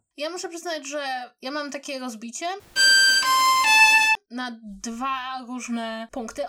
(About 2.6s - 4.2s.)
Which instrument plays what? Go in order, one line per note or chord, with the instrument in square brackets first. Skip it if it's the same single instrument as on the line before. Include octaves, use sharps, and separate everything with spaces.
[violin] G6
C6
A5